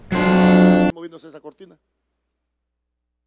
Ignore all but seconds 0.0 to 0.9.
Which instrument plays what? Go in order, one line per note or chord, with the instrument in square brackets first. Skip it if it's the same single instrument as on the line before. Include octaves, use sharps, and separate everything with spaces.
[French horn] F2 [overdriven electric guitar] F#3 C6 [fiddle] D4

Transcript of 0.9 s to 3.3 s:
moviéndose esa cortina.